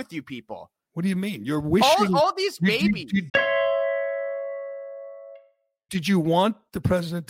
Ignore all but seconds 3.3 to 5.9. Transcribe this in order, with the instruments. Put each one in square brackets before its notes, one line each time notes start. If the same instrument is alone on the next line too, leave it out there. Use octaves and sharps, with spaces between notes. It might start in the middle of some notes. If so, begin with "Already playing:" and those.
[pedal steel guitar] C#5 E5 C6